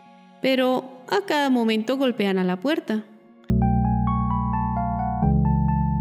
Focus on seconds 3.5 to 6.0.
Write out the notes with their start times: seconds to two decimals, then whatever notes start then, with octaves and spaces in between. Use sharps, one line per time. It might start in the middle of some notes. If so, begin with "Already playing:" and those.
Already playing: C2 B2 F#3 A3
3.62 G5
3.85 G#5
4.07 C#6
4.31 B5
4.53 A5
4.77 F5
4.99 F#5
5.22 C#2 C#3 E3 G#3 G5
5.45 A5
5.68 A5